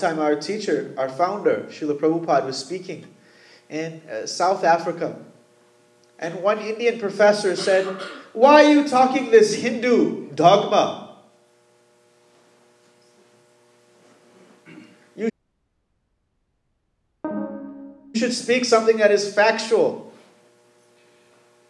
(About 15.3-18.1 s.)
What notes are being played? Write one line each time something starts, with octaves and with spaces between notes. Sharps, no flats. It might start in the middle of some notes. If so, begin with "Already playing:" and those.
D#4
G#3
C#4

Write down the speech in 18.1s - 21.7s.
should speak something that is factual.